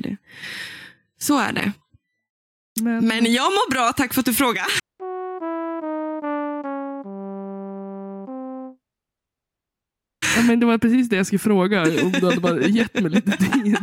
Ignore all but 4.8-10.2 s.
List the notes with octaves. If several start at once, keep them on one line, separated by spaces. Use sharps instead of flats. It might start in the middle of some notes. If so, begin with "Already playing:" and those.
F#4
E4
D#4
D4
C#4
G3
C4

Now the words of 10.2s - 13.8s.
ja, men det var precis det jag skulle fråga. Om du hade bara gett mig lite tid